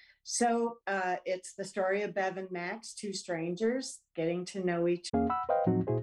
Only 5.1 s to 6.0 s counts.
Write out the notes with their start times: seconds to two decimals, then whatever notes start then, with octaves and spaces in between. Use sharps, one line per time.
5.13 E2 A#3 C#4 G#4 F5
5.30 F#5 B5 E6
5.49 B4 C5 D#5 F5 G5
5.66 A2 F3 F#3 C4 D#4 F#4
5.87 A#2 E4 F#4 G#4 C5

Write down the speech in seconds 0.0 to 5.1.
So uh, it's the story of Bev and Max, two strangers getting to know each